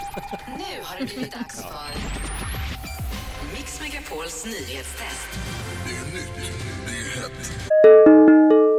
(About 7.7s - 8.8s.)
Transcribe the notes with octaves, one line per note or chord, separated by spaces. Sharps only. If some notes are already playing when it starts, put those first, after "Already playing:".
Already playing: D#5
A4
D#4
D#4
A4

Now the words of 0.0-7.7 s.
Nu har det blivit dags för Megapols nyhetstest. Det är nytt, det är hett,